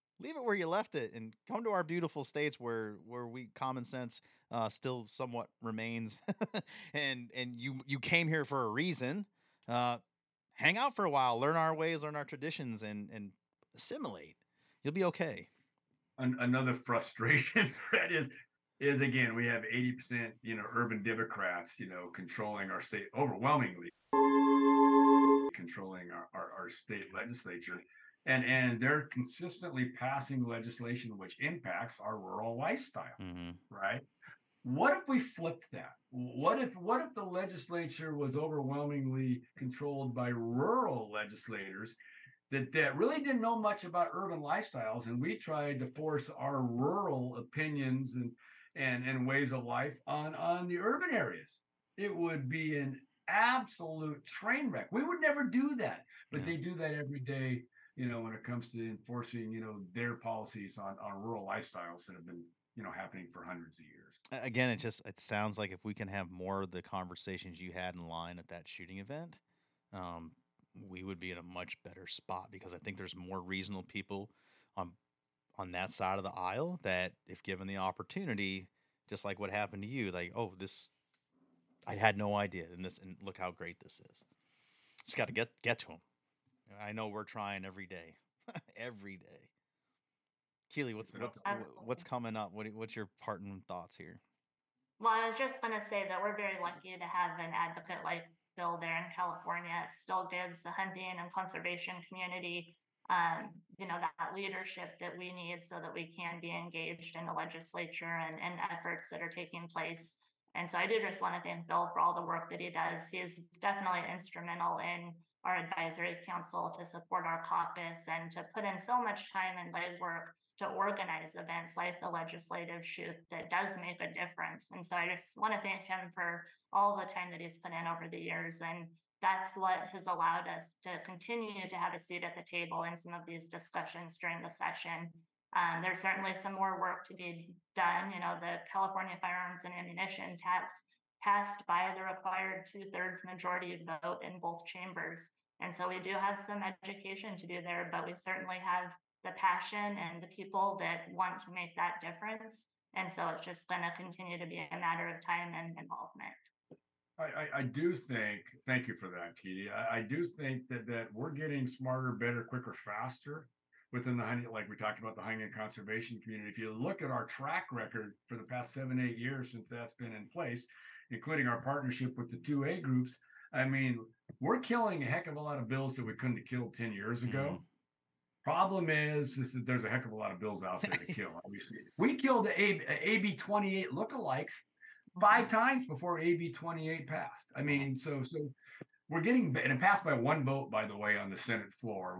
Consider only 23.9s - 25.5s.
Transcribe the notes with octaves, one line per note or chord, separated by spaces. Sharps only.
C#4 G#4 A5 C6